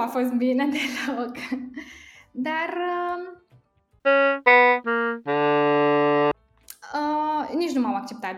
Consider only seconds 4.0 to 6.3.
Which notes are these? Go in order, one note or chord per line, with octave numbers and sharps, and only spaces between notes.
C#4
B3
A#3
D3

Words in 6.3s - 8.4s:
uh, nici nu m-au acceptat,